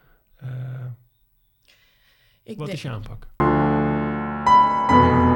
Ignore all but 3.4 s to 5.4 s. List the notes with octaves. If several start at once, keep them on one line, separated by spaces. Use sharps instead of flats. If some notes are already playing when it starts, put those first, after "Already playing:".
Already playing: D2 D3 F3 C6
B5
F1 E2 B2 B5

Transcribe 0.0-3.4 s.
uh, wat is je aanpak?